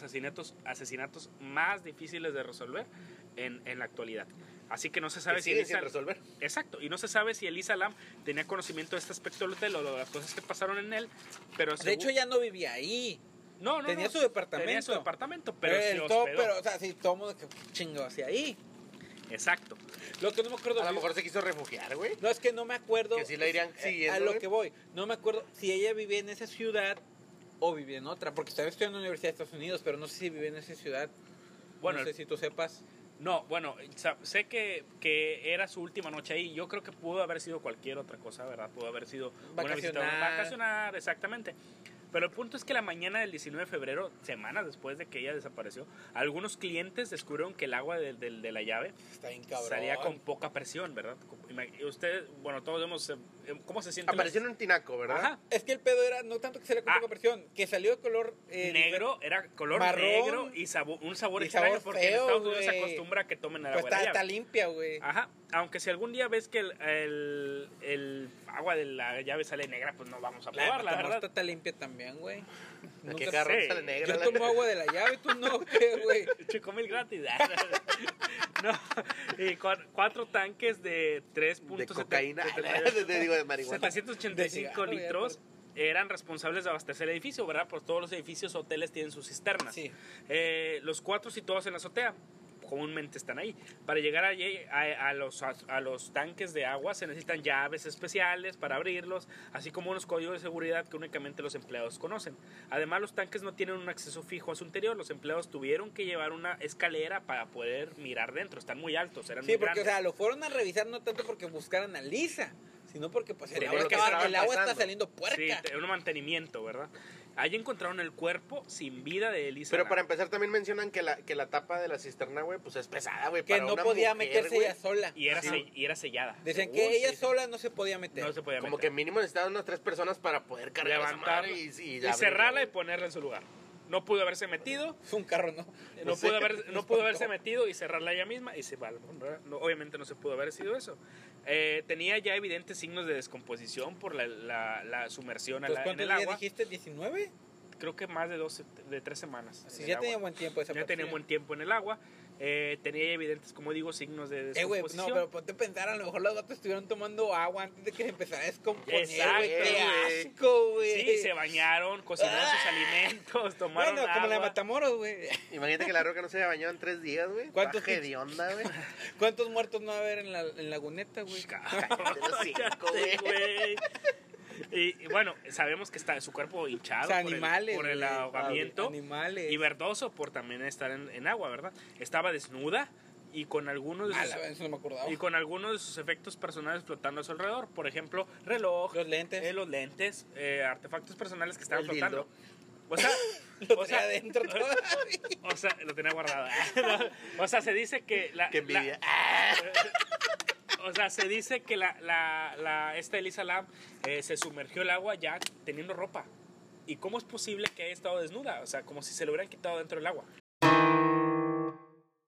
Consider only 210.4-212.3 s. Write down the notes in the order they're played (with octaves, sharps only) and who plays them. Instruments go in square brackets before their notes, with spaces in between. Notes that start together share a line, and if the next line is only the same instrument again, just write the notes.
[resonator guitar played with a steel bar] D#3 E3